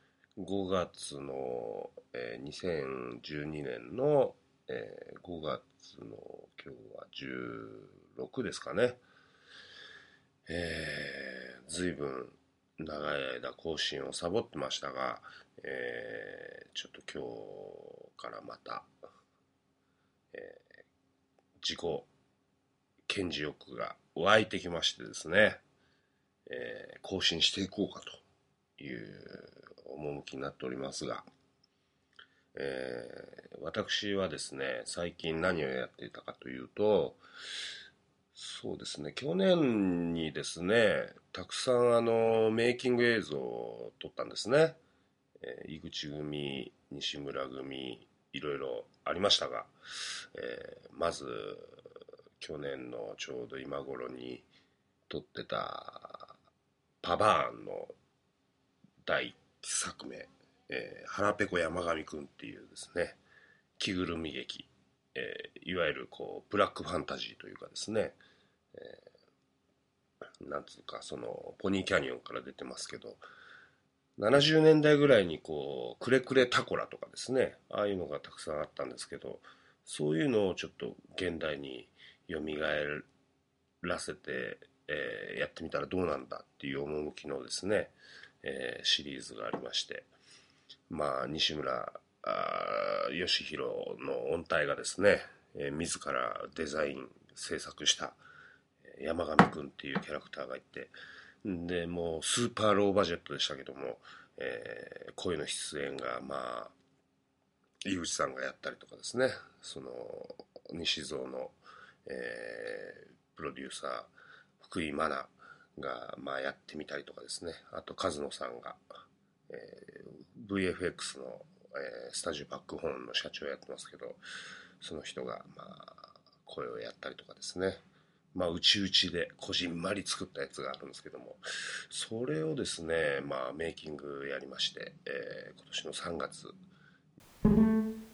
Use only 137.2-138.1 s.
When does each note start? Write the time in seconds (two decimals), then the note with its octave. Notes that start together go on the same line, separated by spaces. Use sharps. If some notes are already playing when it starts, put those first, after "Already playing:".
137.45 G#3
137.51 G3
137.57 A3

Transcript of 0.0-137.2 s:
5月の、えー2012年の、えー5月の 今日は 16ですかね。えー、ずいぶん長い間更新をサボってましたが、えーちょっと今日からまた、えー自己顕示欲が湧いてきましてですね、えー更新していこうかという趣になっておりますが、えー私はですね、最近何をやっていたかというと、そうですね、去年にですね、たくさんあの、メイキング映像を撮ったんですね。えー井口組、西村組、いろいろありましたが、えーまず、去年のちょうど今頃に撮ってた、パバーンの第一作目、えー腹ペコ山上くんっていうですね、着ぐるみ劇、えーいわゆるこう、ブラックファンタジーというかですね、えーなんつうか、その、ポニーキャニオンから出てますけど、70年代ぐらいにこう、くれくれタコラとかですね、ああいうのがたくさんあったんですけど、そういうのをちょっと現代に蘇らせて、えーやってみたらどうなんだっていう趣のですね、えーシリーズがありまして、まあ、西村あ義弘の音体がですね、えー自らデザイン、制作した山上くんっていうキャラクターがいて、で、もうスーパーローバジェットでしたけども、えー声の出演が、まあ、井口さんがやったりとかですね、その、西蔵の、えープロデューサー、福井真奈が、まあ、やってみたりとかですね、あと、和野さんが、えー VFX の、えースタジオバックホーンの社長やってますけど、その人が、まあ、声をやったりとかですね、まあ、うちうちでこじんまり作ったやつがあるんですけども、それをですね、まあ、メイキングやりまして、えー今年の3月、